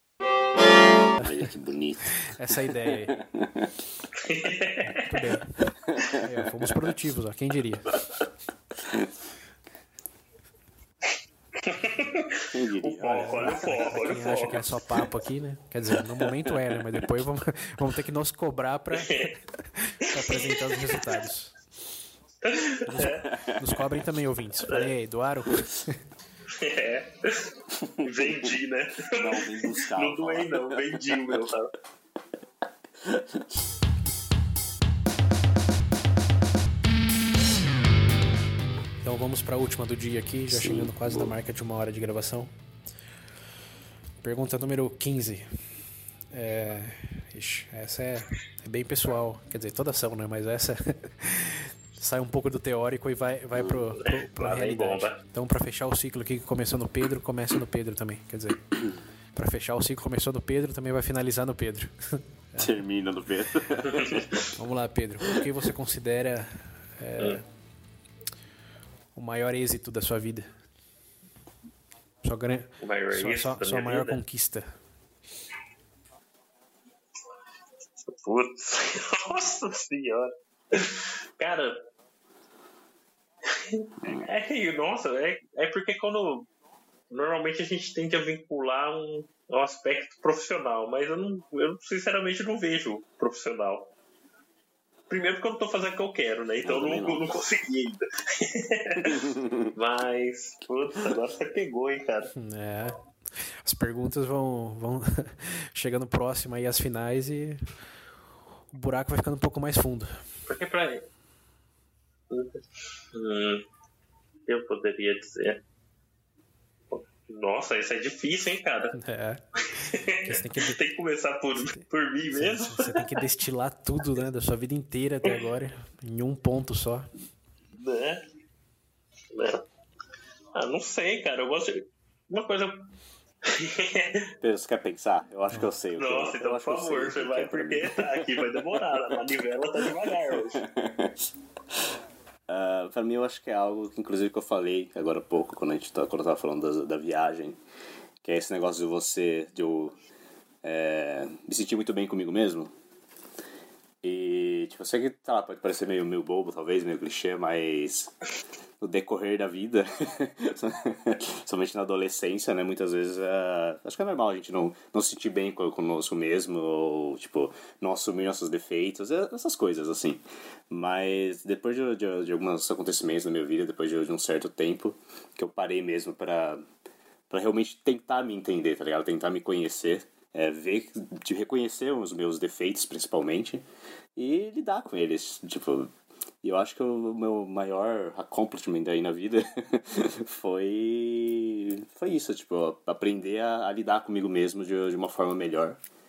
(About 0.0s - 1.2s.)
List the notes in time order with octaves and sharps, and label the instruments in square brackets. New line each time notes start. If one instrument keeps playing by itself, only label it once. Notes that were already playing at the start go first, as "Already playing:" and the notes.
[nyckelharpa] G4 C5
[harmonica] F3 [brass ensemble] G3 A3 [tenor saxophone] C#4 [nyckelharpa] A#5 D6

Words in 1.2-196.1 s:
Olha que bonito. essa ideia aí. Muito bem. É, fomos produtivos, ó, quem diria? Quem foco, olha o foco, olha Quem acha que é só papo aqui, né? Quer dizer, no momento é, né? Mas depois vamos, vamos ter que nos cobrar para apresentar os resultados. Nos, nos cobrem também, ouvintes. Falei aí, doaram? É. Vendi, né? Não, vem buscar. Não doei, não. Vendi o meu, tá? Então vamos para a última do dia aqui, já Sim, chegando quase boa. na marca de uma hora de gravação. Pergunta número 15. É... Ixi, essa é, é bem pessoal, quer dizer, toda ação, né? Mas essa sai um pouco do teórico e vai, vai pro, pro, pra realidade. Então, para fechar o ciclo aqui que começou no Pedro, começa no Pedro também. Quer dizer, para fechar o ciclo começou no Pedro, também vai finalizar no Pedro. Termina no Pedro. Vamos lá, Pedro. O que você considera é, o maior êxito da sua vida? Sua, gran... sua, sua, sua maior vida? conquista. Putz, nossa senhora. Cara, é, nossa, é, é porque quando. Normalmente a gente tende a vincular um, um aspecto profissional, mas eu, não, eu sinceramente não vejo profissional. Primeiro porque eu não tô fazendo o que eu quero, né? Então eu não, não. não consegui ainda. mas, putz, agora você pegou, hein, cara. É. As perguntas vão, vão chegando próximo aí às finais e o buraco vai ficando um pouco mais fundo. Porque pra. Hum, eu poderia dizer. Nossa, isso é difícil, hein, cara? É. Tem que... tem que, começar por, por mim mesmo. Você tem que destilar tudo, né, da sua vida inteira até agora, em um ponto só. Né? né? Ah, não sei, cara. Eu gosto de... Uma coisa. Pedro, você quer pensar? Eu acho que eu sei. Nossa, então, por favor, você vai porque tá, aqui vai demorar. A manivela tá devagar hoje. Uh, pra mim, eu acho que é algo que, inclusive, que eu falei agora há pouco, quando, a gente tá, quando eu tava falando da, da viagem, que é esse negócio de você, de eu é, me sentir muito bem comigo mesmo. E, tipo, eu sei que, tá lá, pode parecer meio, meio bobo, talvez, meio clichê, mas no decorrer da vida, somente na adolescência, né? Muitas vezes uh, acho que é normal a gente não, não se sentir bem conosco mesmo, ou tipo, não assumir nossos defeitos, é, essas coisas assim. Mas depois de, de, de alguns acontecimentos na minha vida, depois de, de um certo tempo, que eu parei mesmo para para realmente tentar me entender, tá ligado? Tentar me conhecer é ver, de reconhecer os meus defeitos, principalmente, e lidar com eles. Tipo, eu acho que o meu maior accomplishment aí na vida foi foi isso, tipo, aprender a, a lidar comigo mesmo de, de uma forma melhor